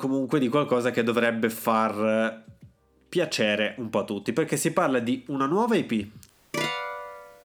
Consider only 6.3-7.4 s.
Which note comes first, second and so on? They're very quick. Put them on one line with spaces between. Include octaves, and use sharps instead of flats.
D5 B4 F5 F#5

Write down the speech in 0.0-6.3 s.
comunque di qualcosa che dovrebbe far piacere un po' a tutti perché si parla di una nuova IP,